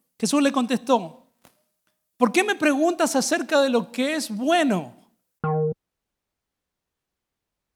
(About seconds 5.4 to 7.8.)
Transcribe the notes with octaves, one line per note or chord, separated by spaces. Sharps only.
D#3